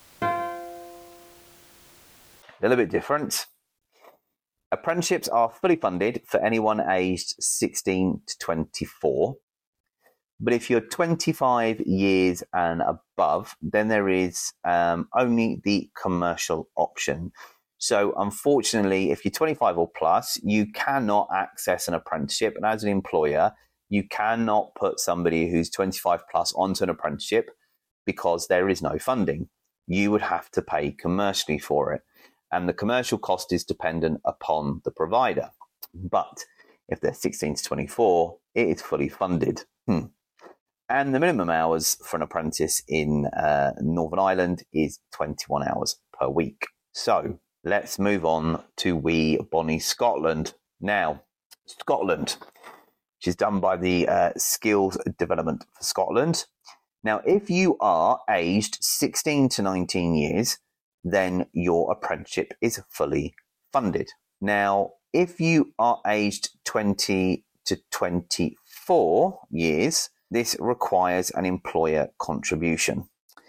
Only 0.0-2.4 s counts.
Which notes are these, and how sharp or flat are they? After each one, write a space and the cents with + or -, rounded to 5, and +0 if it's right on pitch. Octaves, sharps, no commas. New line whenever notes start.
F4 -15 C5 -20 G5 -15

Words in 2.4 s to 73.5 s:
a little bit different. Apprenticeships are fully funded for anyone aged 16 to 24. But if you're 25 years and above, then there is um, only the commercial option. So, unfortunately, if you're 25 or plus, you cannot access an apprenticeship. And as an employer, you cannot put somebody who's 25 plus onto an apprenticeship because there is no funding. You would have to pay commercially for it. And the commercial cost is dependent upon the provider. But if they're 16 to 24, it is fully funded. Hmm. And the minimum hours for an apprentice in uh, Northern Ireland is 21 hours per week. So let's move on to wee Bonnie Scotland. Now, Scotland, which is done by the uh, Skills Development for Scotland. Now, if you are aged 16 to 19 years, then your apprenticeship is fully funded. Now, if you are aged 20 to 24 years, this requires an employer contribution.